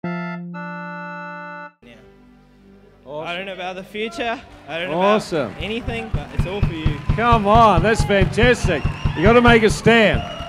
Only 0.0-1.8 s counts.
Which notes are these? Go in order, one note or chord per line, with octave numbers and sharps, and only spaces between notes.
F3 E5 F5 A5
D4 E6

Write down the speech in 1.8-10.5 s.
now. I don't know about the future. I don't know Awesome. about anything, but it's all for you. Come on, that's fantastic. You got to make a stand.